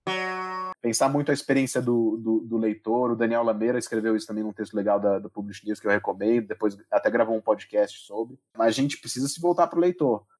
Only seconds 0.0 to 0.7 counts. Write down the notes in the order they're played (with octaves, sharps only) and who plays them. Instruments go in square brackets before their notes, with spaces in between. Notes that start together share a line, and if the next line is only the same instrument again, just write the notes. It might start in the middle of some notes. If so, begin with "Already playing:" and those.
[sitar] F#3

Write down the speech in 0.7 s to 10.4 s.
pensar muito a experiência do, do, do leitor. O Daniel Lameira escreveu isso também num texto legal da, da Publish News que eu recomendo, depois até gravou um podcast sobre. Mas a gente precisa se voltar para o leitor.